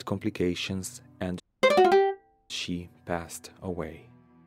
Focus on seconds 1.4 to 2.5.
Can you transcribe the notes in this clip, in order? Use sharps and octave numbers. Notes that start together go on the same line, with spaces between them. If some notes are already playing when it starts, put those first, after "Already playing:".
C5
D5
F#4
F4
G4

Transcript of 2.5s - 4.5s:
she passed away.